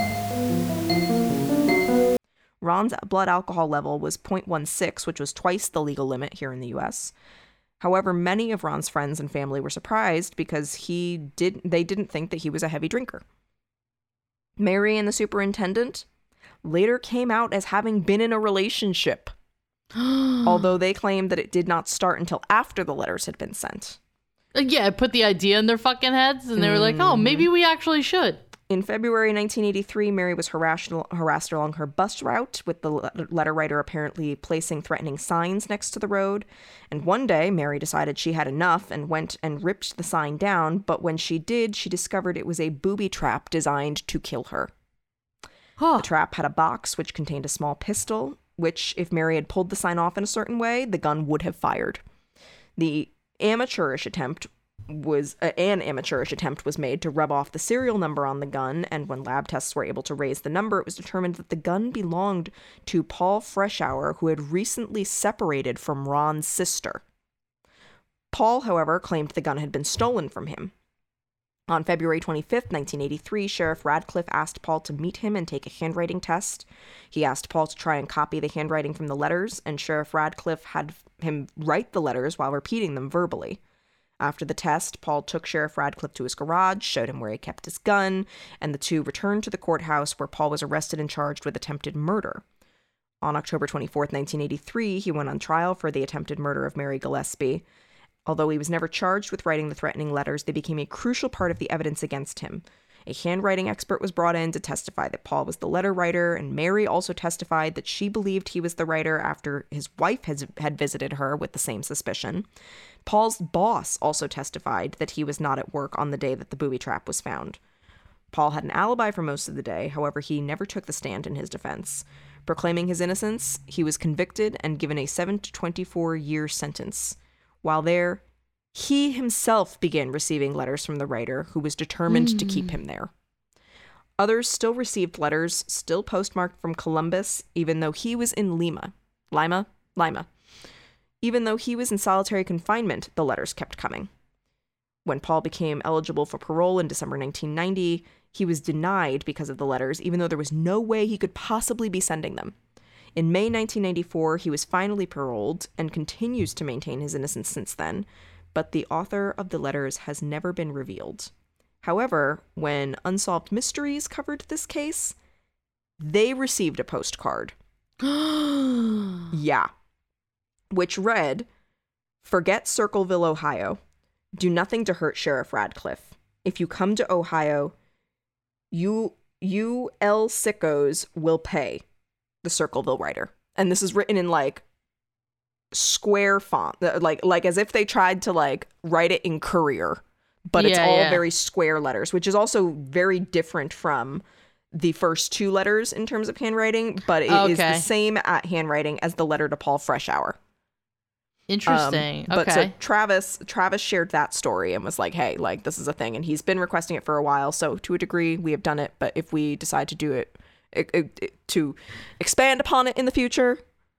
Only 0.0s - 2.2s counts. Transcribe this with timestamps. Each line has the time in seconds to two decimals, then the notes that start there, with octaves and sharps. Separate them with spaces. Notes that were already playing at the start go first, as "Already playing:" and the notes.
Already playing: G#2 F5
0.10 G#3
0.30 B3
0.50 F3
0.69 E4
0.90 F3 F5
1.09 A#3
1.29 C#3
1.49 D4
1.68 F#3 F5
1.88 B3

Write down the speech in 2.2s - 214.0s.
Ron's blood alcohol level was 0.16, which was twice the legal limit here in the US. However, many of Ron's friends and family were surprised because he did they didn't think that he was a heavy drinker. Mary and the superintendent later came out as having been in a relationship, although they claimed that it did not start until after the letters had been sent. Yeah, I put the idea in their fucking heads and they were like, oh, maybe mm-hmm. we actually should. In February 1983, Mary was harassed, harassed along her bus route, with the letter writer apparently placing threatening signs next to the road. And one day, Mary decided she had enough and went and ripped the sign down, but when she did, she discovered it was a booby trap designed to kill her. Huh. The trap had a box which contained a small pistol, which, if Mary had pulled the sign off in a certain way, the gun would have fired. The amateurish attempt was uh, an amateurish attempt was made to rub off the serial number on the gun and when lab tests were able to raise the number it was determined that the gun belonged to Paul Freshour who had recently separated from Ron's sister. Paul however claimed the gun had been stolen from him. On February 25, 1983, Sheriff Radcliffe asked Paul to meet him and take a handwriting test. He asked Paul to try and copy the handwriting from the letters, and Sheriff Radcliffe had him write the letters while repeating them verbally. After the test, Paul took Sheriff Radcliffe to his garage, showed him where he kept his gun, and the two returned to the courthouse where Paul was arrested and charged with attempted murder. On October 24, 1983, he went on trial for the attempted murder of Mary Gillespie. Although he was never charged with writing the threatening letters, they became a crucial part of the evidence against him. A handwriting expert was brought in to testify that Paul was the letter writer, and Mary also testified that she believed he was the writer after his wife has, had visited her with the same suspicion. Paul's boss also testified that he was not at work on the day that the booby trap was found. Paul had an alibi for most of the day, however, he never took the stand in his defense. Proclaiming his innocence, he was convicted and given a 7 to 24 year sentence. While there, he himself began receiving letters from the writer, who was determined mm. to keep him there. Others still received letters, still postmarked from Columbus, even though he was in Lima. Lima? Lima. Even though he was in solitary confinement, the letters kept coming. When Paul became eligible for parole in December 1990, he was denied because of the letters, even though there was no way he could possibly be sending them. In May 1994, he was finally paroled and continues to maintain his innocence since then, but the author of the letters has never been revealed. However, when Unsolved Mysteries covered this case, they received a postcard. yeah. Which read Forget Circleville, Ohio. Do nothing to hurt Sheriff Radcliffe. If you come to Ohio, you you L sickos will pay. The Circleville writer. And this is written in like square font, uh, like like as if they tried to like write it in Courier, but it's all yeah. very square letters, which is also very different from the first two letters in terms of handwriting, but it okay. is the same at handwriting as the letter to Paul Freshour. Interesting. Um, but okay. so Travis Travis shared that story and was like, "Hey, like this is a thing," and he's been requesting it for a while. So to a degree, we have done it. But if we decide to do it to expand upon it in the future,